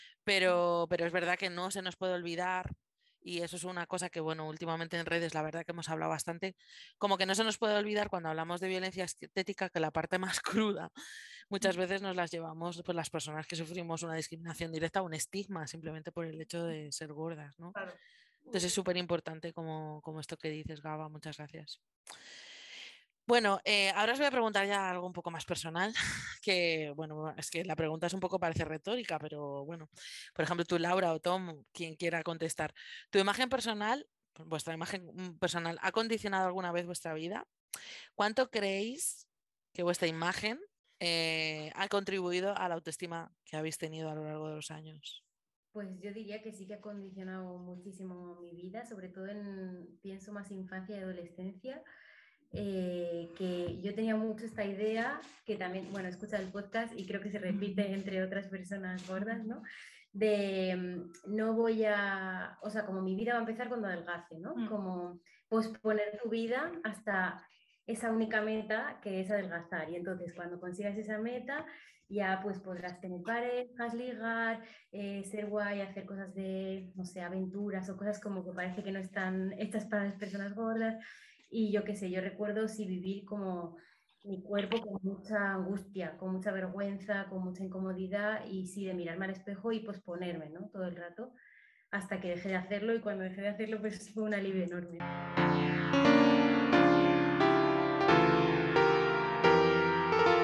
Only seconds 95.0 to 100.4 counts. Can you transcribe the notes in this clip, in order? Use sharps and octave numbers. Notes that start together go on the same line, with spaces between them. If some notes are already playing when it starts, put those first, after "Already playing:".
Already playing: F2 C#3 F3
F2 D3 F3
C#4
A#3 D4
C#2 C#3 F3 D4 F4
E4 G4
G4
D2 C#3 E3 F4 A4
G4 A#4
F2 E3 G4 A#4
A4
A#4
F4 A4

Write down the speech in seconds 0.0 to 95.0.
Pero, pero, es verdad que no se nos puede olvidar y eso es una cosa que, bueno, últimamente en redes la verdad que hemos hablado bastante, como que no se nos puede olvidar cuando hablamos de violencia estética que la parte más cruda muchas veces nos las llevamos pues, las personas que sufrimos una discriminación directa o un estigma simplemente por el hecho de ser gordas, ¿no? Entonces es súper importante como, como esto que dices, Gaba, muchas gracias. Bueno, eh, ahora os voy a preguntar ya algo un poco más personal, que bueno, es que la pregunta es un poco parece retórica, pero bueno, por ejemplo, tú, Laura o Tom, quien quiera contestar, ¿tu imagen personal, vuestra imagen mm, personal, ha condicionado alguna vez vuestra vida? ¿Cuánto creéis que vuestra imagen eh, ha contribuido a la autoestima que habéis tenido a lo largo de los años? Pues yo diría que sí que ha condicionado muchísimo mi vida, sobre todo en, pienso más infancia y adolescencia eh, que yo tenía mucho esta idea, que también, bueno, escucha el podcast y creo que se repite entre otras personas gordas, ¿no? De mm, no voy a, o sea, como mi vida va a empezar cuando adelgace, ¿no? Mm. Como posponer tu vida hasta esa única meta que es adelgazar. Y entonces cuando consigas esa meta, ya pues podrás tener parejas, ligar, eh, ser guay, hacer cosas de, no sé, aventuras o cosas como que parece que no están hechas para las personas gordas. Y yo qué sé, yo recuerdo si vivir como mi cuerpo con mucha angustia, con mucha vergüenza, con mucha incomodidad y sí de mirarme al espejo y posponerme, ¿no? Todo el rato hasta que dejé de hacerlo y cuando dejé de hacerlo pues fue un alivio enorme,